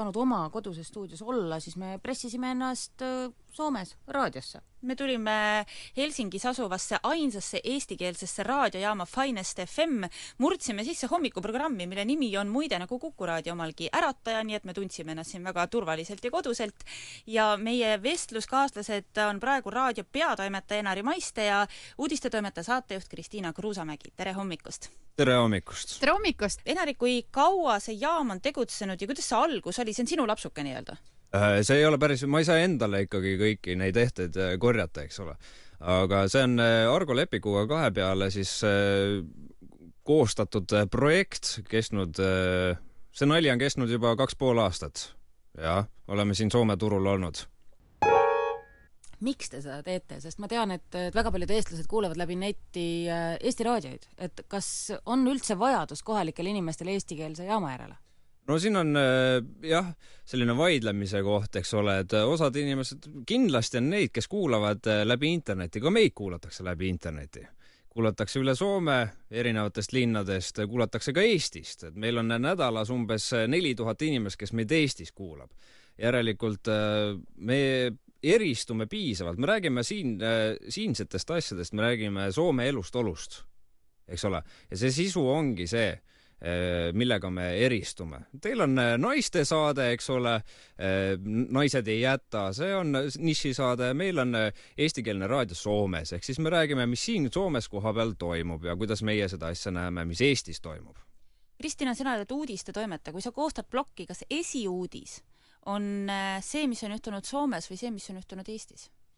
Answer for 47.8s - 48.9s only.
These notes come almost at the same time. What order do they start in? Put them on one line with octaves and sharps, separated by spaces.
G#5 A4 A#4 C#5 G5